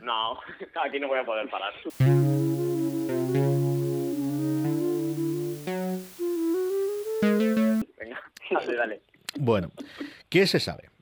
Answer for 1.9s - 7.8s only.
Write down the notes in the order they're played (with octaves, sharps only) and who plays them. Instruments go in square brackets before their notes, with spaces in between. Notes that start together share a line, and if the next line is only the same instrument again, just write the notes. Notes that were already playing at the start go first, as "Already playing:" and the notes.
[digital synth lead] C3
[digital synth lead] C#3 [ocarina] F4
[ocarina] D#4
E4
F4
E4
E4
[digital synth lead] C3 [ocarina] F4
[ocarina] F#4
[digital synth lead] C#3
[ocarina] F4
D4
C#4
D4
D#4
[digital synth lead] D3 [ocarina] E4
[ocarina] F4
E4
E4
F4
[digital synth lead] F#3
[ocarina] F4
E4
F#4
G4
G#4
A4
[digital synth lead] G#3 [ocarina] A#4
[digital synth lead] A3 [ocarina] C5
[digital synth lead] A3 [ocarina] C#5